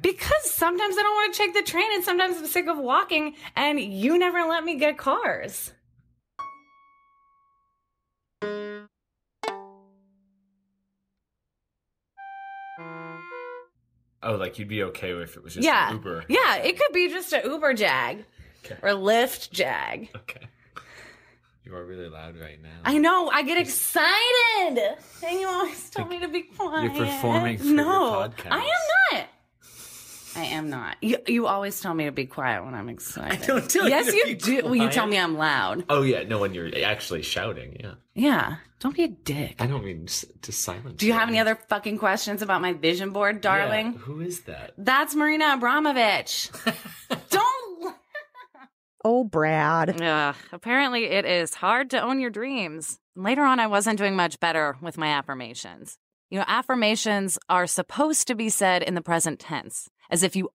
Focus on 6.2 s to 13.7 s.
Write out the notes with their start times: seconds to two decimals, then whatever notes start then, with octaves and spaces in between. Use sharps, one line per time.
6.39 C#6
8.42 G#3
9.43 G3 A4
12.18 G5
12.78 E3 F4
13.32 B4